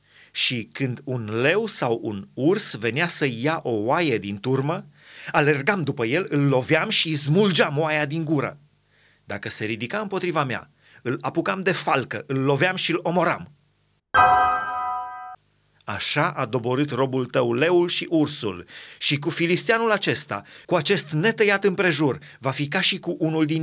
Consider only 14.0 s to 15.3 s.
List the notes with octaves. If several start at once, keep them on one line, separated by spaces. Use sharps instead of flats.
F#5 B5 D#6 E6 G6